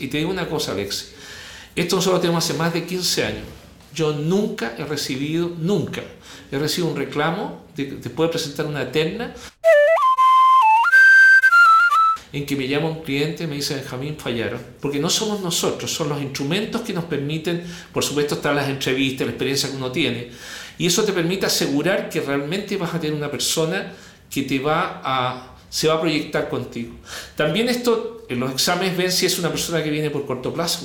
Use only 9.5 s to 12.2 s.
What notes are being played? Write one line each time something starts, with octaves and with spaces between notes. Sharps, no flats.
E5
D5
E5
D6
C6
C6
A5
A#5
F6
G6
G6
F6
E6
F6
D6
E6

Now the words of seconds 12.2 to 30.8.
en que me llama un cliente y me dice, Benjamín, fallaron. Porque no somos nosotros, son los instrumentos que nos permiten, por supuesto, están las entrevistas, la experiencia que uno tiene. Y eso te permite asegurar que realmente vas a tener una persona que te va a se va a proyectar contigo. También esto, en los exámenes ven si es una persona que viene por corto plazo